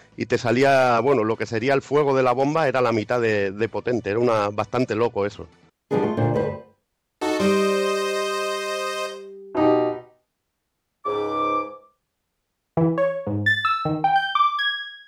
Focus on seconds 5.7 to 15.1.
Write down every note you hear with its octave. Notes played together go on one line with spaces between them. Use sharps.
F3 G3 G#3 B3 D4 G#4
A3 F4
D2 A#2 D4 C5
D2 G2 B4 C5
D#4 F#4 A4
G3 C5 D#5
B2 D#4 G4
C#2 G#2 D6
E3
C#5
G#2
A6
E6
D#3
G5
G6
D6
G#6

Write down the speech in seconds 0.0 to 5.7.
y te salía, bueno, lo que sería el fuego de la bomba era la mitad de, de potente, era una bastante loco eso.